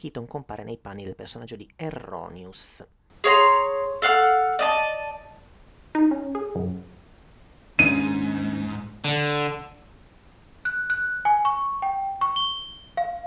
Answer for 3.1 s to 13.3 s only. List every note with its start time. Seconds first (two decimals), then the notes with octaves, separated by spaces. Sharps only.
3.24 G#4 C#5 A#5 C6
4.02 A4 F5 F#5 F6
4.59 D5 D#5 A5
5.95 D#4
6.11 C#4
6.35 G#4
6.55 F#2
7.79 D#2 G#2 C#4 D4 D#7
9.04 D3
10.65 F#6
10.90 F#6
11.25 G#5
11.45 C#6
11.82 G5
12.21 C#6
12.36 G7
12.97 F5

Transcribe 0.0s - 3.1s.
Keaton compare nei panni del personaggio di Erronius.